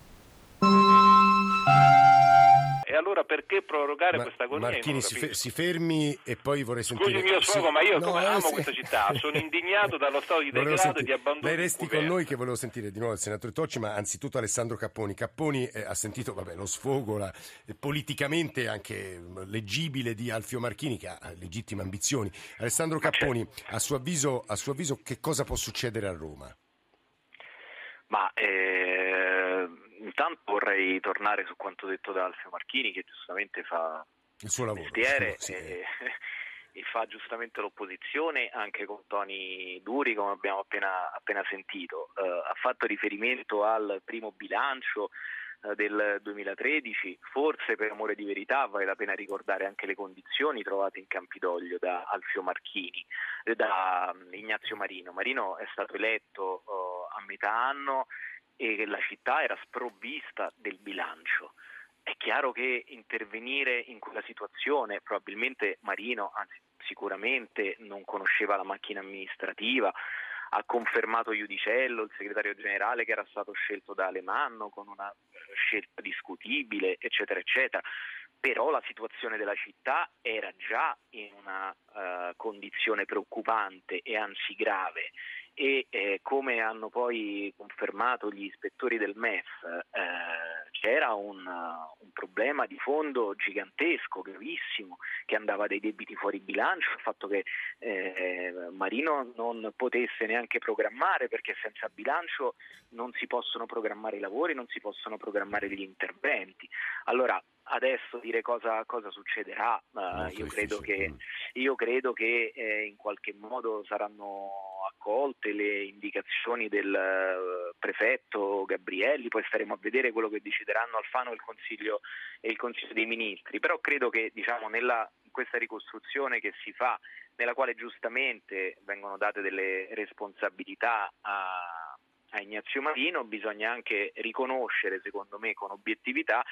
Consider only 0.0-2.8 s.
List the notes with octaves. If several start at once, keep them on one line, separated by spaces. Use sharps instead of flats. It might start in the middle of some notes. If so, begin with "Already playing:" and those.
G3 C6 E6
C#3 F5 G5 E6